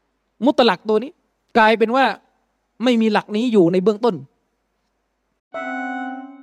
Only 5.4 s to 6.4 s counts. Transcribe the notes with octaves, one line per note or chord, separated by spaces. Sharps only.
C4 C#4 E5 F#5